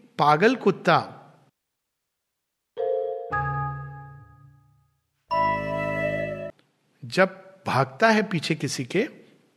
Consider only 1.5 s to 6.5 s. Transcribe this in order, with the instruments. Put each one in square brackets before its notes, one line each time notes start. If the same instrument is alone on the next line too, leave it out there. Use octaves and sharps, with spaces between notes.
[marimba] A4 A#4 C5 F5
D#2 A2 C#3 G#5 D#6 G#6
[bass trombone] G#1 [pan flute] D5 [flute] E5 [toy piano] B5